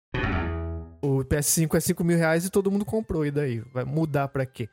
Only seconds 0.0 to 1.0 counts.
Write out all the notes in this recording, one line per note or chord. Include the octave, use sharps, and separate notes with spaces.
B2
F#2
E2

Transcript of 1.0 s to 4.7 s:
O PS5 é 5 mil reais e todo mundo comprou. E daí? Vai mudar pra quê?